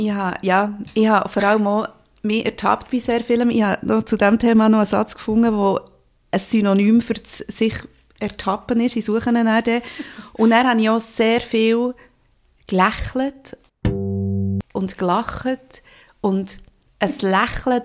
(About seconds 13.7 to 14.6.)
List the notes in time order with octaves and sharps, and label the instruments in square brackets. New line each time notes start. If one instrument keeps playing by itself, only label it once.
[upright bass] G2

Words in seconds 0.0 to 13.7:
ich habe, ja, ich habe vor allem auch mich ertappt bei sehr vielem. Ich habe noch zu diesem Thema noch einen Satz gefunden, wo ein Synonym für das sich ertappen ist. Ich suche ihn dann. Und dann habe ich auch sehr viel gelächelt